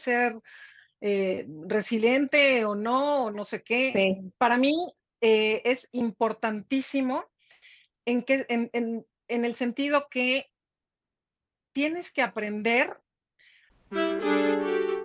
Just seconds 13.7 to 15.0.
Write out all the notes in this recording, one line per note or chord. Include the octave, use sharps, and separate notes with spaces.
G3 E4
G3 D4 G#4 A4
F#4 G4 A4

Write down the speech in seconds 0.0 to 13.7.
ser eh, resiliente o no, o no sé qué. Para mí eh, es importantísimo en, que, en, en, en, el sentido que tienes que aprender